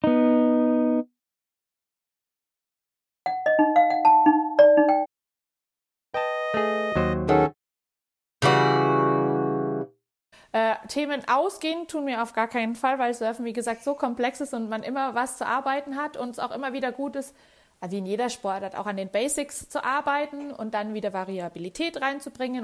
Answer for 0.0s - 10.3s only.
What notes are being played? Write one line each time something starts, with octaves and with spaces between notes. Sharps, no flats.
B3 D#4
F#5
D#5
D#4
F5
F#5
A5
D#4
D5
D#4
G5
B4 D#5 G5 A5
A3 G#4
D#2 F#3 C5
D#3 C#4 G#4 A4 C#5 F#5
C#3 E3 G3 F#4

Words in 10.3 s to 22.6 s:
Äh, Themen ausgehen tun mir auf gar keinen Fall, weil Surfen, wie gesagt, so komplex ist und man immer was zu arbeiten hat und es auch immer wieder gut ist, wie in jeder Sportart, auch an den Basics zu arbeiten und dann wieder Variabilität reinzubringen